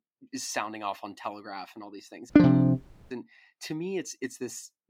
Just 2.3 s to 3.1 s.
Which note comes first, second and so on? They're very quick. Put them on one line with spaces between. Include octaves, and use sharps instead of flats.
D4 F3 C3